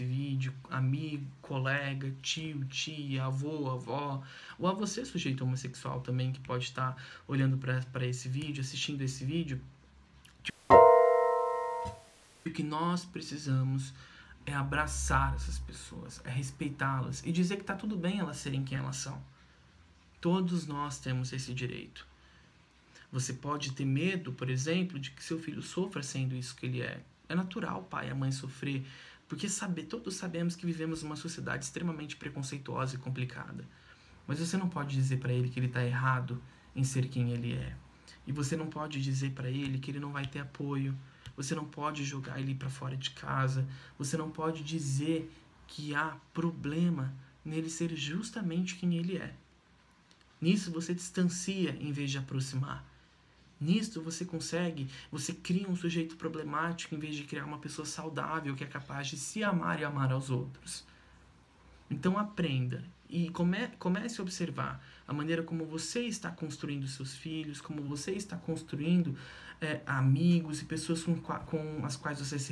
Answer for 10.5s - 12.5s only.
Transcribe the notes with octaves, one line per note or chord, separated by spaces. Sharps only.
A#4 B4 E5 F5 A#5 C6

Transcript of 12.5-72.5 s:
o que nós precisamos é abraçar essas pessoas, é respeitá-las e dizer que está tudo bem elas serem quem elas são. Todos nós temos esse direito. Você pode ter medo, por exemplo, de que seu filho sofra sendo isso que ele é. É natural pai e a mãe sofrer, porque saber, todos sabemos que vivemos uma sociedade extremamente preconceituosa e complicada. Mas você não pode dizer para ele que ele está errado em ser quem ele é. E você não pode dizer para ele que ele não vai ter apoio. Você não pode jogar ele para fora de casa. Você não pode dizer que há problema nele ser justamente quem ele é. Nisso você distancia em vez de aproximar. Nisto você consegue, você cria um sujeito problemático em vez de criar uma pessoa saudável que é capaz de se amar e amar aos outros. Então aprenda e come, comece a observar a maneira como você está construindo seus filhos, como você está construindo é, amigos e pessoas com, com as quais você se